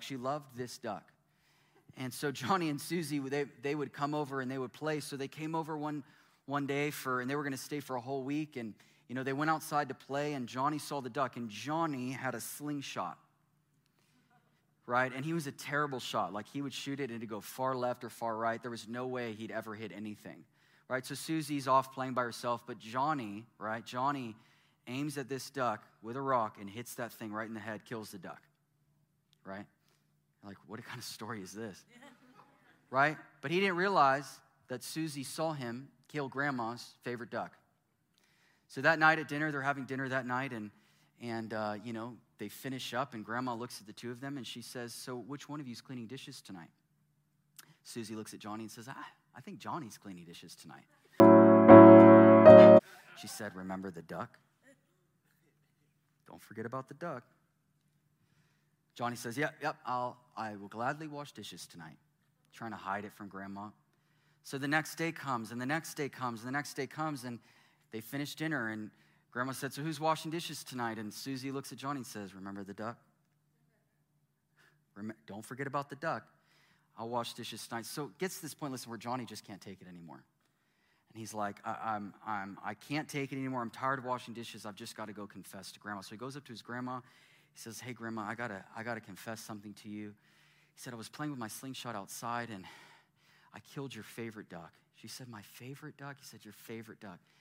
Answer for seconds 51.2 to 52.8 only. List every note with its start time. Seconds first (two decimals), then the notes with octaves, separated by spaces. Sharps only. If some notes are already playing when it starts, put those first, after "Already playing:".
Already playing: A2 F#3 C#4 E4
51.68 A2 F#3 C#4 E4
52.46 A2 F#3 C#4 D#5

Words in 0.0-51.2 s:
She loved this duck. And so Johnny and Susie, they, they would come over and they would play. So they came over one, one day for, and they were going to stay for a whole week. And, you know, they went outside to play and Johnny saw the duck and Johnny had a slingshot. Right? And he was a terrible shot. Like he would shoot it and it'd go far left or far right. There was no way he'd ever hit anything. Right? So Susie's off playing by herself, but Johnny, right? Johnny aims at this duck with a rock and hits that thing right in the head, kills the duck right? like, what kind of story is this? right? But he didn't realize that Susie saw him kill grandma's favorite duck. So that night at dinner, they're having dinner that night, and, and uh, you know, they finish up, and grandma looks at the two of them, and she says, So which one of you is cleaning dishes tonight? Susie looks at Johnny and says, ah, I think Johnny's cleaning dishes tonight.